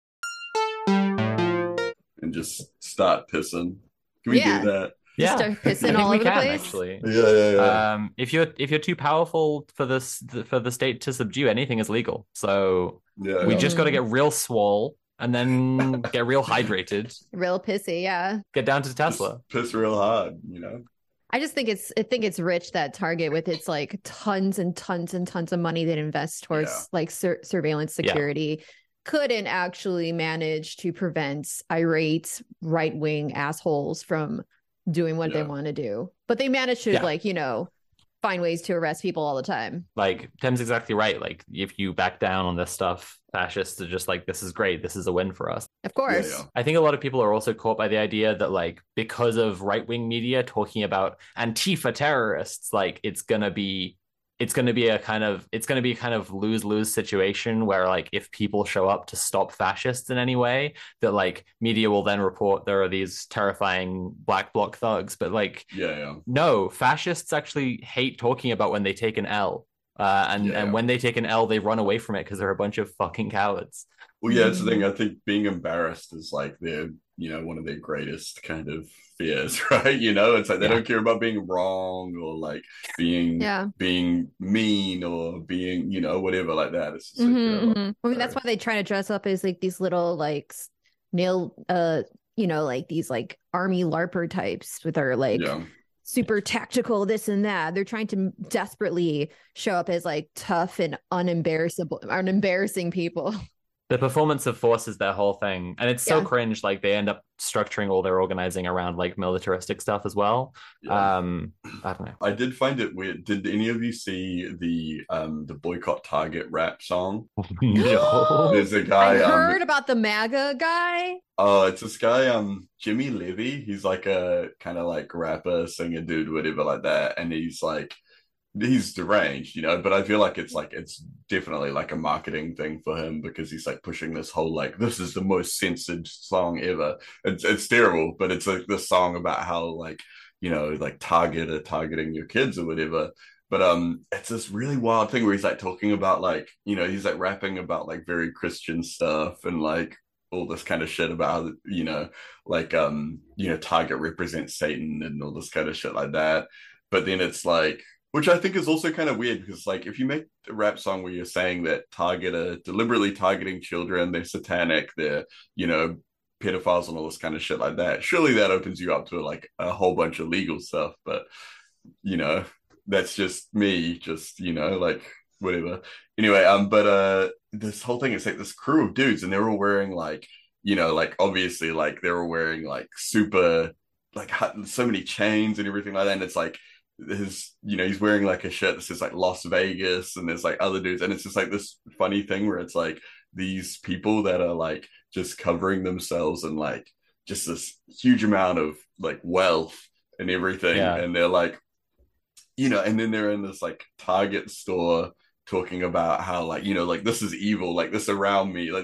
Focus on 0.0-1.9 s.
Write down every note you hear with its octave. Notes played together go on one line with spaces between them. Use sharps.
F6
A4
G3
A2
F3
A#4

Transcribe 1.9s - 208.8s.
and just start pissing? Can we Yeah. do that? Yeah start pissing all we over the can, place? actually Yeah, yeah, yeah. um if you're if you're too powerful for this for the state to subdue anything is legal so yeah, we yeah. just got to get real swole and then get real hydrated Real pissy, yeah. get down to tesla Just piss real hard, you know. I just think it's I think it's rich that Target with its like tons and tons and tons of money that invests towards Yeah. like sur- surveillance Yeah. security couldn't actually manage to prevent irate right wing assholes from doing what they want to do. But they manage to Yeah. like, you know, find ways to arrest people all the time. Like Tim's exactly right. Like if you back down on this stuff, fascists are just like, this is great. This is a win for us. Of course. Yeah, yeah. I think a lot of people are also caught by the idea that like because of right wing media talking about Antifa terrorists, like it's gonna be it's going to be a kind of it's going to be a kind of lose lose situation where like if people show up to stop fascists in any way that like media will then report there are these terrifying black bloc thugs but like Yeah, yeah. no fascists actually hate talking about when they take an L uh, and Yeah. and when they take an L they run away from it because they're a bunch of fucking cowards Well, yeah, it's the thing. I think being embarrassed is like their, you know, one of their greatest kind of fears, right? You know, it's like they Yeah. don't care about being wrong or like being Yeah. being mean or being, you know, whatever like that. It's just like, Mhm, yeah, mhm. I mean, that's why they try to dress up as like these little like nail, uh, you know, like these like army larper types with their like yeah, super tactical this and that. They're trying to desperately show up as like tough and unembarrassable, unembarrassing people. the performance of force is their whole thing and it's so Yeah. cringe like they end up structuring all their organizing around like militaristic stuff as well yeah. um i don't know I did find it weird. Did any of you see the um the boycott Target rap song? no There's a guy. um, heard about the MAGA guy. Oh, it's this guy, um, Jimmy Levy. He's like a kind of like rapper, singer dude, whatever like that. And he's like, he's deranged, you know, but I feel like it's like, it's definitely like a marketing thing for him because he's like pushing this whole, like, this is the most censored song ever. It's, it's terrible, but it's like this song about how, like, you know, like Target are targeting your kids or whatever. But um, it's this really wild thing where he's like talking about like, you know, he's like rapping about like very Christian stuff and like all this kind of shit about you know, like um, you know, Target represents Satan and all this kind of shit like that. But then it's like, which I think is also kind of weird because like if you make a rap song where you're saying that Target are deliberately targeting children, they're satanic, they're, you know, pedophiles and all this kind of shit like that, surely that opens you up to like a whole bunch of legal stuff. But you know, that's just me, just you know, like whatever. Anyway, um, but uh, this whole thing is like this crew of dudes, and they're all wearing like, you know, like obviously like they were wearing like super, like so many chains and everything like that, and it's like his, you know, he's wearing like a shirt that says like Las Vegas, and there's like other dudes, and it's just like this funny thing where it's like these people that are like just covering themselves and like just this huge amount of like wealth and everything, Yeah. and they're like you know, and then they're in this like Target store talking about how like you know like this is evil like this around me like